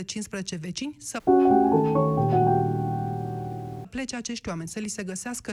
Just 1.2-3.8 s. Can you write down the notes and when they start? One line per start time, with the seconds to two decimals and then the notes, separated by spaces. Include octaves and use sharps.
1.27 C#4 F#4 F#5
1.45 F#5
1.50 A3 G4 G5
1.64 G#5
1.72 D#3 A4 A5
1.95 D#3 C#5 C#6
2.17 A#2 G4 G5
2.33 F#4 F#5
2.39 G3
2.47 G4 G5